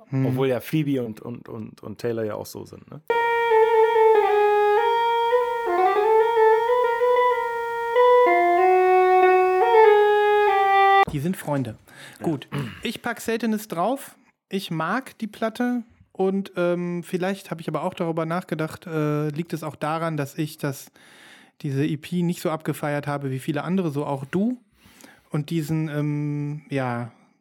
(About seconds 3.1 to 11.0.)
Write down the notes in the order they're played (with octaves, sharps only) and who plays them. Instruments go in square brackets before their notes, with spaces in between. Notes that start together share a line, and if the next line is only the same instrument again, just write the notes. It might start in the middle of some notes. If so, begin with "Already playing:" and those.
Already playing: [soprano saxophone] A#4
A4
A#4
A4
A#4
A4
G#4
G4
G#4
A#4
B4
A#4
F4
F#4
G4
G#4
A4
A#4
A4
A#4
B4
A#4
B4
B4
A#4
B4
F4
F#4
F#4
A#4
A4
G#4
G4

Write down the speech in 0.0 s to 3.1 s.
Obwohl ja Phoebe und, und, und, und Taylor ja auch so sind, ne?